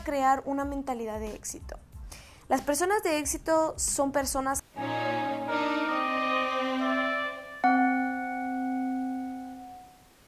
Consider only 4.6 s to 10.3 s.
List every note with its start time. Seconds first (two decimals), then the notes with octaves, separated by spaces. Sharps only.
4.77 A#2 C#4 D#4 G#5
5.48 D4 D#4 A#4
5.88 C4 D5 D#5
6.81 D5 E5
7.64 C4 F#5